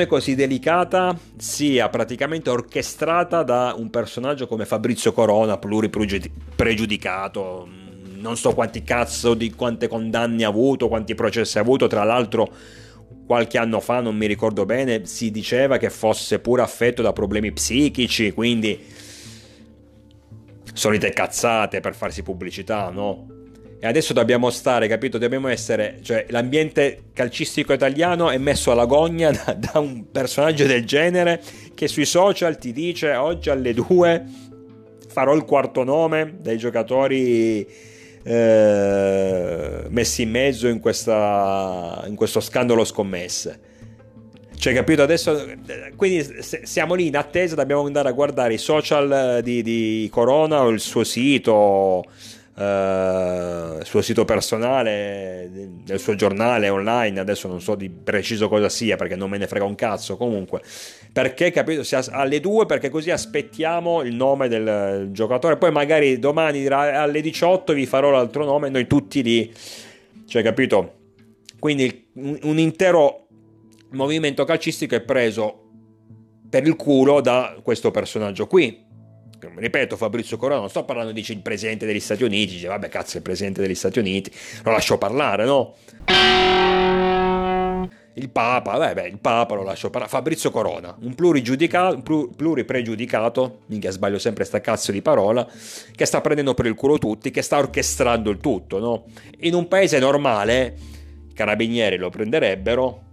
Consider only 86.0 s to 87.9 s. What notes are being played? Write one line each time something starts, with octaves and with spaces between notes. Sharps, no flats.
F#3 G5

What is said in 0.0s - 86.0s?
così delicata sia praticamente orchestrata da un personaggio come Fabrizio Corona, pluripregiudicato, non so quanti cazzo di quante condanne ha avuto, quanti processi ha avuto, tra l'altro qualche anno fa, non mi ricordo bene, si diceva che fosse pure affetto da problemi psichici, quindi solite cazzate per farsi pubblicità, no? E adesso dobbiamo stare, capito? Dobbiamo essere, cioè l'ambiente calcistico italiano è messo alla gogna da, da un personaggio del genere che sui social ti dice oggi alle 2 farò il quarto nome dei giocatori eh, messi in mezzo in, questa, in questo scandalo scommesse. Cioè, capito? Adesso, quindi siamo lì in attesa, dobbiamo andare a guardare i social di, di Corona o il suo sito Uh, suo sito personale, nel suo giornale online, adesso non so di preciso cosa sia perché non me ne frega un cazzo comunque, perché capito, alle due perché così aspettiamo il nome del giocatore, poi magari domani alle 18 vi farò l'altro nome, noi tutti lì, cioè capito? Quindi un intero movimento calcistico è preso per il culo da questo personaggio qui ripeto, Fabrizio Corona, non sto parlando, dice il presidente degli Stati Uniti, dice vabbè cazzo il presidente degli Stati Uniti, lo lascio parlare, no?